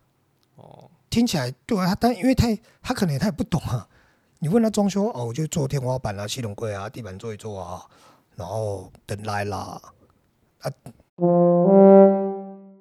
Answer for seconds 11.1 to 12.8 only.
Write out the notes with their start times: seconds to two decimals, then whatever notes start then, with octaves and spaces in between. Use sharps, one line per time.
11.21 F3
11.65 G3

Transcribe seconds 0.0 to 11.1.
哦，听起来对啊，但因为他他可能也他也不懂啊，你问他装修，哦，我就做天花板啊、系统柜啊、地板做一做啊。然后等来啦，啊，